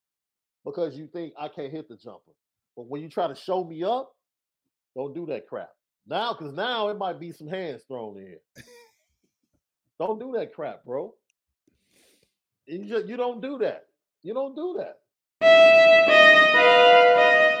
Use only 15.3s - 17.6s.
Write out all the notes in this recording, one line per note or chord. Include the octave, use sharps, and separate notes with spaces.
E5
D#5
B4 F5
D#5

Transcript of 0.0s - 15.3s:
because you think I can't hit the jumper. But when you try to show me up, don't do that crap. Now, because now it might be some hands thrown in here. don't do that crap, bro. You just you don't do that. You don't do that.